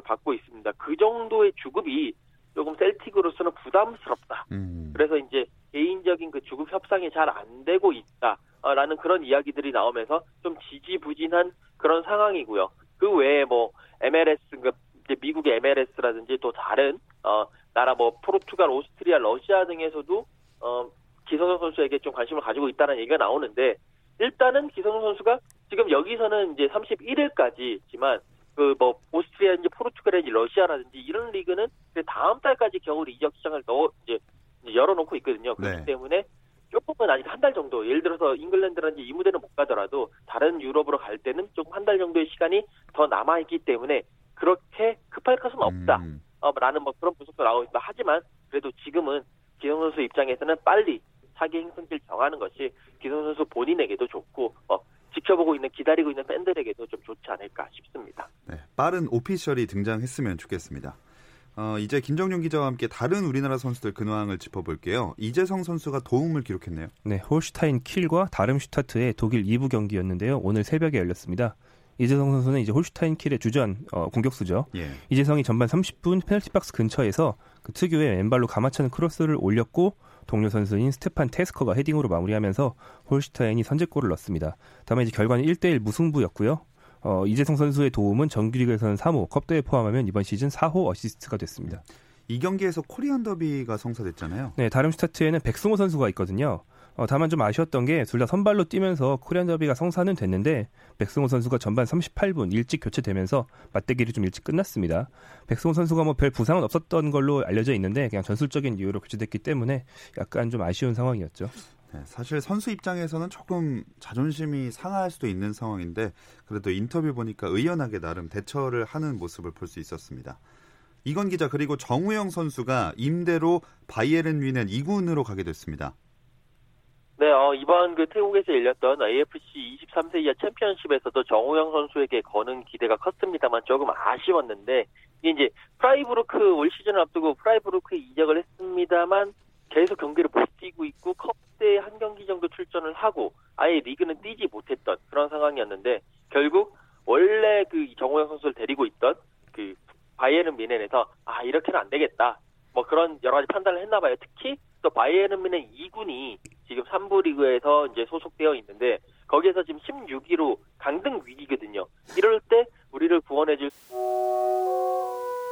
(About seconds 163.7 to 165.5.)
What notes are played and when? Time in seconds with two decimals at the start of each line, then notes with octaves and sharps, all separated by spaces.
163.93 F#4 D#5
164.66 C5
165.03 B4